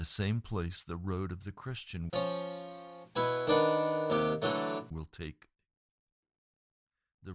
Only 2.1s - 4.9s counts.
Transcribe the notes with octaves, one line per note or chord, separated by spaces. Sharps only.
F3 C#4
B2 E4 B4 G#5
D#3 D4 B4 F#5
D#2 C3 G4
D3 E3 F#3 A3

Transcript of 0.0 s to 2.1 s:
same place the road of the Christian